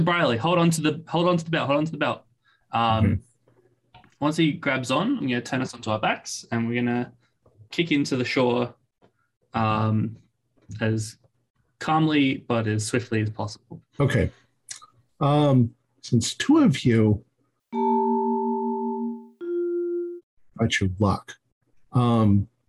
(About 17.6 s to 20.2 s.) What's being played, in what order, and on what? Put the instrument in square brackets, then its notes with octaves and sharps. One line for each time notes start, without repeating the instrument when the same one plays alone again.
[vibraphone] A#3 G4 A5
F4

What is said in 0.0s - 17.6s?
Briley, hold on to the hold on to the belt. Hold on to the belt. Um, Okay. Once he grabs on, I'm going to turn us onto our backs, and we're going to kick into the shore um, as calmly but as swiftly as possible. Okay. Um, since two of you